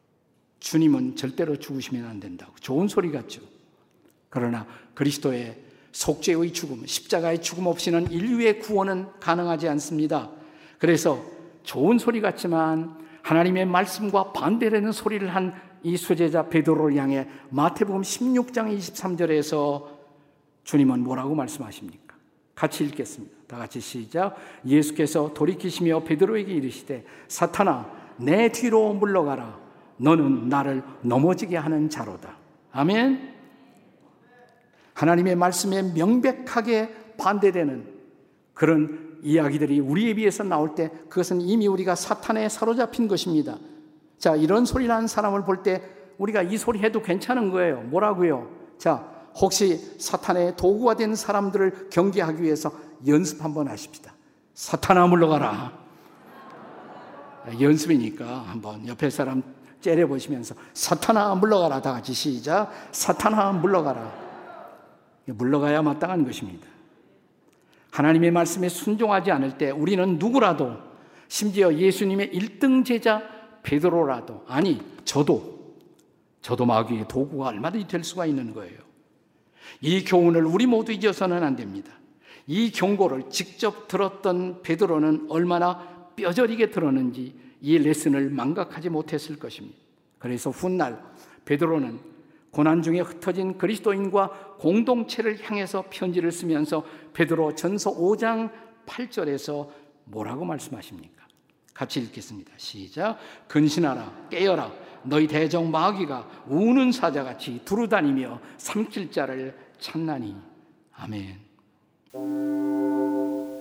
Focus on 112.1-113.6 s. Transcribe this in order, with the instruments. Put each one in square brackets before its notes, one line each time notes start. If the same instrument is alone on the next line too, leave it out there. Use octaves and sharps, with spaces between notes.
[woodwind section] C3 D4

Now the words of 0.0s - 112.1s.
주님은 절대로 죽으시면 안 된다고. 좋은 소리 같죠. 그러나 그리스도의 속죄의 죽음, 십자가의 죽음 없이는 인류의 구원은 가능하지 않습니다. 그래서 좋은 소리 같지만 하나님의 말씀과 반대되는 소리를 한 이 수제자 베드로를 향해 마태복음 16장 23절에서 주님은 뭐라고 말씀하십니까? 같이 읽겠습니다. 다 같이 시작. 예수께서 돌이키시며 베드로에게 이르시되 사탄아 내 뒤로 물러가라. 너는 나를 넘어지게 하는 자로다. 아멘. 하나님의 말씀에 명백하게 반대되는 그런 이야기들이 우리에 비해서 나올 때 그것은 이미 우리가 사탄에 사로잡힌 것입니다. 자, 이런 소리 나는 사람을 볼 때 우리가 이 소리 해도 괜찮은 거예요. 뭐라고요? 자, 혹시 사탄의 도구가 된 사람들을 경계하기 위해서 연습 한번 하십시다. 사탄아 물러가라. 연습이니까 한번 옆에 사람 째려보시면서 사탄아 물러가라. 다 같이 시작. 사탄아 물러가라. 물러가야 마땅한 것입니다. 하나님의 말씀에 순종하지 않을 때 우리는 누구라도 심지어 예수님의 1등 제자 베드로라도 아니 저도 저도 마귀의 도구가 얼마든지 될 수가 있는 거예요. 이 교훈을 우리 모두 잊어서는 안 됩니다. 이 경고를 직접 들었던 베드로는 얼마나 뼈저리게 들었는지 이 레슨을 망각하지 못했을 것입니다. 그래서 훗날 베드로는 고난 중에 흩어진 그리스도인과 공동체를 향해서 편지를 쓰면서 베드로 전서 5장 8절에서 뭐라고 말씀하십니까? 같이 읽겠습니다. 시작. 근신하라, 깨어라. 너희 대적 마귀가 우는 사자같이 두루다니며 삼킬 자를 찾나니. 아멘.